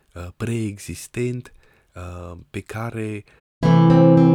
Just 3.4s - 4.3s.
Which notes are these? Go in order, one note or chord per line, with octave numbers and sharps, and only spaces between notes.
C3 E3 A3 E4
C4
C4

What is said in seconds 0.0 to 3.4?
uh, preexistent uh, pe care